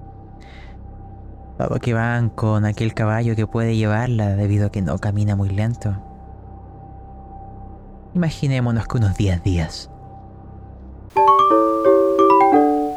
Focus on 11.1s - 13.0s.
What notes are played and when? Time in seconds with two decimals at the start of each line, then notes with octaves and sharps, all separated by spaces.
11.16 G4 D5 A5
11.28 C#6
11.39 D6
11.50 E4 A4 C#5
11.85 E4 G4 C#5
12.18 E4 G4 C#5 D6
12.30 B5
12.41 G5
12.52 D4 A4 D5 F#5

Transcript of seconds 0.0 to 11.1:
Dado que van con aquel caballo que puede llevarla debido a que no camina muy lento. Imaginémonos que unos 10 días.